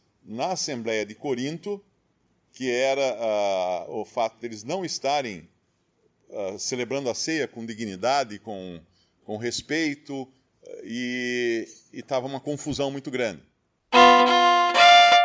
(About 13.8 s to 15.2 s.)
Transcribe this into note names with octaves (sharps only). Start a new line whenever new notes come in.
B3 F4
F4
D5 F5